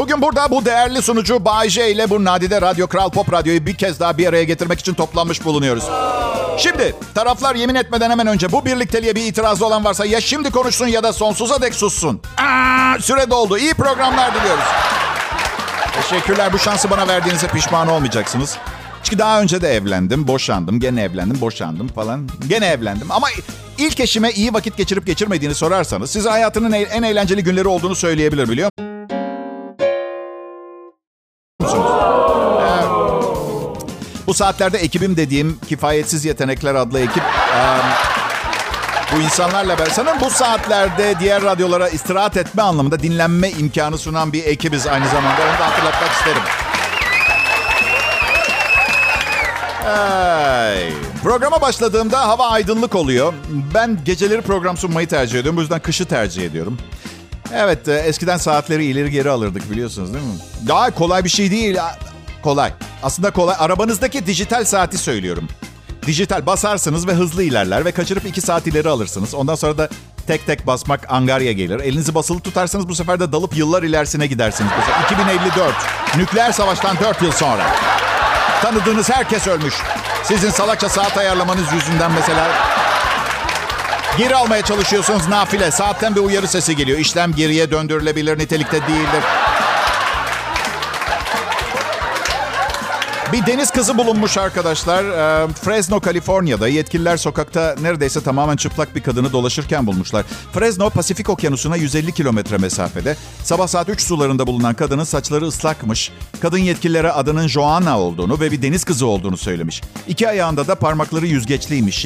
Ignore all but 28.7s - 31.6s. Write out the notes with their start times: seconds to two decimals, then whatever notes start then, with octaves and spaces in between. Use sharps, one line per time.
28.78 G#3
29.09 G3 A#3 C4 C#4
29.79 F4 B4 C#5 D#5 E5 G5